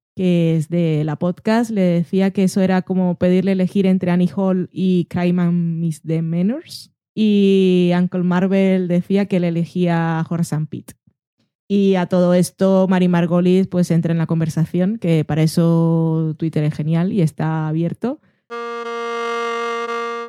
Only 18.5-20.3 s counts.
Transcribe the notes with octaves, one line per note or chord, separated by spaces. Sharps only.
A#3
A#3
A#3